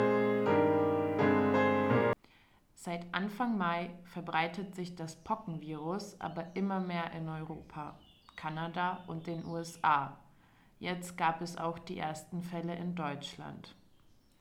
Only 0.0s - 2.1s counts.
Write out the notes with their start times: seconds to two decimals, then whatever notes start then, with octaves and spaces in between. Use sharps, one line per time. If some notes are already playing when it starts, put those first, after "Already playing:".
Already playing: A#2 G#3 C4 G#4 C5
0.46 G2 D#3 G3 G4 A#4
1.19 G2 D3 G#3 C4 G#4
1.54 G#4 C5
1.90 A#2 G3 A#3